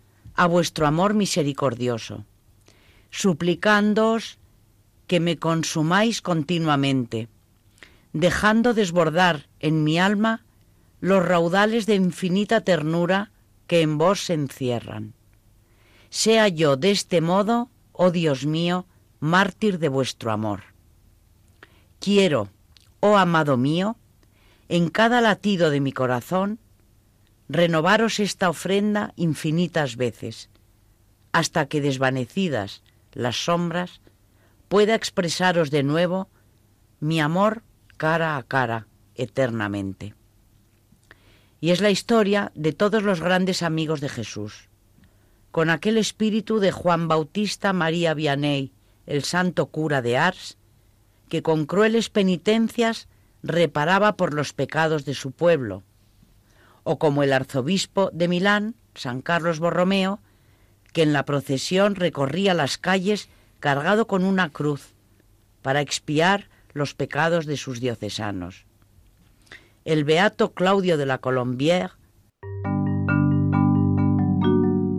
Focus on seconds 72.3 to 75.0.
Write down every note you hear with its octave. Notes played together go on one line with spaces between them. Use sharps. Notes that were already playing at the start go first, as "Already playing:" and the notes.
G2
D3 G3 B3 D4
G2
D3 G3 B3 D4
G2
D3 G3 B3 D4
G2
D3 G3 B3 D4
F#3
A#3 D4 F#4
F#3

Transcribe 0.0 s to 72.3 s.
a vuestro amor misericordioso, suplicándoos que me consumáis continuamente, dejando desbordar en mi alma los raudales de infinita ternura que en vos se encierran sea yo de este modo, oh Dios mío, mártir de vuestro amor. Quiero, oh amado mío, en cada latido de mi corazón, renovaros esta ofrenda infinitas veces, hasta que desvanecidas las sombras, pueda expresaros de nuevo mi amor cara a cara eternamente. Y es la historia de todos los grandes amigos de Jesús, con aquel espíritu de Juan Bautista María Vianney, el santo cura de Ars, que con crueles penitencias reparaba por los pecados de su pueblo, o como el arzobispo de Milán, San Carlos Borromeo, que en la procesión recorría las calles cargado con una cruz para expiar los pecados de sus diocesanos. El beato Claudio de la Colombière